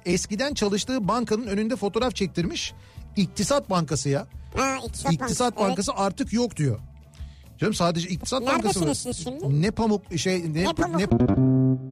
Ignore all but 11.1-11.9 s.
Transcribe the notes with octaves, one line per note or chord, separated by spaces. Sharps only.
A#2
B2
G2
C3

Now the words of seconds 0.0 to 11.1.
Eskiden çalıştığı bankanın önünde fotoğraf çektirmiş. İktisat Bankası ya. Ha İktisat, İktisat Bankası. Bankası artık yok diyor. Canım sadece İktisat Bankası siz şimdi? Ne pamuk şey ne, Ne pamuk ne mu?